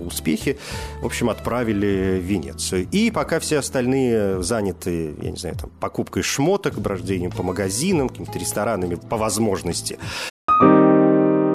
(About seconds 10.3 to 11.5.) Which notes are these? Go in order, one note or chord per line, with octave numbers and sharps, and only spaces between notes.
D#6
D#3 G3 C4 D#4 D6